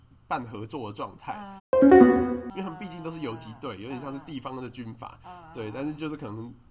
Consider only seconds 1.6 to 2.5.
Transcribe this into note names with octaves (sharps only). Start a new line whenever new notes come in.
C5
C#4
F#4
B3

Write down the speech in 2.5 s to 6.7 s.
因为他们毕竟都是游击队，有点像是地方的军阀，嗯。对，但是就是可能。